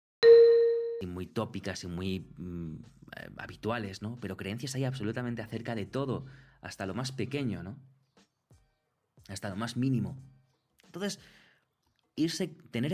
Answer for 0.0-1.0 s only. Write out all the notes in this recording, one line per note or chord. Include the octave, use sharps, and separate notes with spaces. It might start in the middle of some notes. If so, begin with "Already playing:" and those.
A#4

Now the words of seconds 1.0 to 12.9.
y muy tópicas y muy mm, eh, habituales, ¿no? Pero creencias hay absolutamente acerca de todo, hasta lo más pequeño, ¿no? Hasta lo más mínimo. Entonces, irse, tener